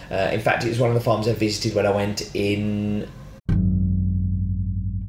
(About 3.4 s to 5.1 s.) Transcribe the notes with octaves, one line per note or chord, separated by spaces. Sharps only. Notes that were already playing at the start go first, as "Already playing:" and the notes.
G#1 F#2